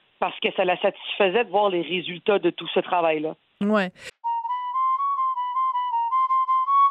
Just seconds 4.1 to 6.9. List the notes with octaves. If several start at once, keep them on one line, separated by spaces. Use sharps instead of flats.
A#5
A#5
B5
C6
C#6
C6
B5
C6
B5
A#5
C6
C6
C6
C#6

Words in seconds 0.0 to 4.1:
parce que ça la satisfaisait de voir les résultats de tout ce travail-là. Ouais.